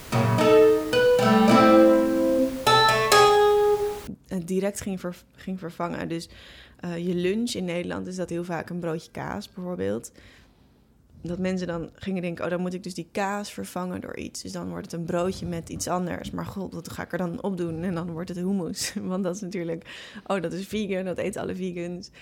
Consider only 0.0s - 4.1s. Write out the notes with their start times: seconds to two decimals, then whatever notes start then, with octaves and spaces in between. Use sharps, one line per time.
0.12 F#2 A#2 C#3
0.38 D#4 A4
0.93 B4
1.19 G3 A3
1.48 C4 E4 D5
2.67 A4
2.89 A3
3.12 G#4